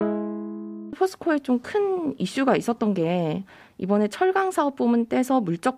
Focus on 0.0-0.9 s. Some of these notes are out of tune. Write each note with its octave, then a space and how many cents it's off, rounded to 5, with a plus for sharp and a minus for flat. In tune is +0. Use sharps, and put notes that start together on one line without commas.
G#3 +15 E4 +5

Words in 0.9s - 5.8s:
포스코에 좀큰 이슈가 있었던 게 이번에 철강 사업 부문 떼서 물적